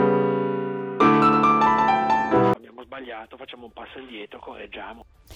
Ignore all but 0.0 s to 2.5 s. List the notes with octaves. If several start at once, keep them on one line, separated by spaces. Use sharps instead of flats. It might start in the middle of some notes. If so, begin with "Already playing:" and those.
Already playing: C#3 G3 B3
D3 A3 E4 D6
E6
E6
D6
A5
B5
A5
G5
A5
B2 G3 B3 E4